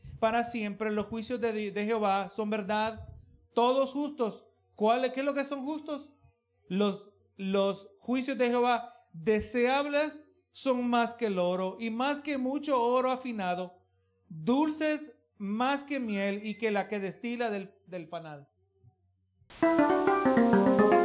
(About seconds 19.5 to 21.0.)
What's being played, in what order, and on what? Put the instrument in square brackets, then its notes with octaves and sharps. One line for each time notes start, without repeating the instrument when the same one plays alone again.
[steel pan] E4
D4
F#4
G4
C4
A#3
G3
C4
G#3
F4